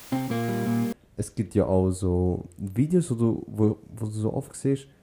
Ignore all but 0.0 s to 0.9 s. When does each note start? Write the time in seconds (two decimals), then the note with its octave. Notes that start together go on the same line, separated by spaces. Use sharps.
0.12 C3 C4
0.30 A#2 A#3
0.48 G3
0.67 A#2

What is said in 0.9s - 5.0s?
es gibt ja auch so Videos, wo du, wo, wo du so oft siehst,